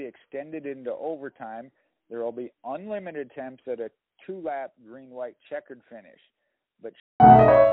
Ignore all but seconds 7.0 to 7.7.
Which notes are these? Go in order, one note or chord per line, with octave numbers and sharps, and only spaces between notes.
B1 B2 A3 F#5
E5
D#5
C#5 E5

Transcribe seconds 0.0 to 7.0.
extended into overtime, there will be unlimited attempts at a two-lap green-white checkered finish. But